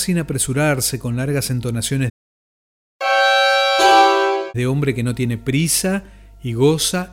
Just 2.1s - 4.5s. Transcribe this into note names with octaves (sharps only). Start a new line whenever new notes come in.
C#5 E5 G5
E4 G4 B4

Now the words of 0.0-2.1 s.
sin apresurarse, con largas entonaciones